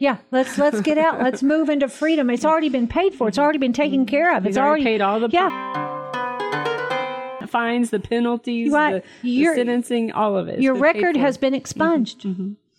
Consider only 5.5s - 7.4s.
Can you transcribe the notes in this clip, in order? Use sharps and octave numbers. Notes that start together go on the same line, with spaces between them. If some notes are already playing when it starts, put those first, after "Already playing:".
Already playing: G3 C4 C5
D3
B3
G#4
D3 A4
A#4
B4
B3 C4 C5